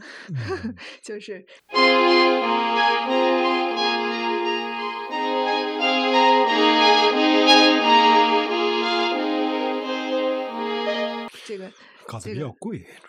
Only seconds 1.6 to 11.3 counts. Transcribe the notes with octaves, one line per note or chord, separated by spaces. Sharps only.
C4 F4 G#4 C6
C6
A#3 G#4
G#5
C4 F4 G#4 A#5
C6
A#3 F4 G#4 G#5
A#5
A#3 G#4 A#5
C6
C4 D#4 G#4 A#5
G#5
C4 G#4 F5
A#5
A#3 D#4 G#4 A#5
G#5
C4 D#4 G#4
G#5
A#3 D#4 G#4 A#5
A#3 F4 G#4
F5
C4 D#4 G#4
A#4
C4 D#4 G#4 C5
A#3 G#4
D#5